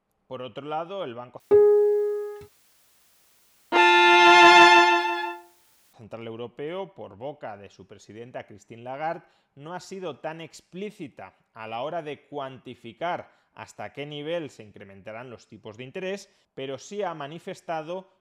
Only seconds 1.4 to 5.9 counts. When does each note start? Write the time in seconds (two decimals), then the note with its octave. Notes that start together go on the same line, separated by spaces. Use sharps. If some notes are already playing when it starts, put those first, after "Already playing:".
1.51 G#4
3.73 F4 A5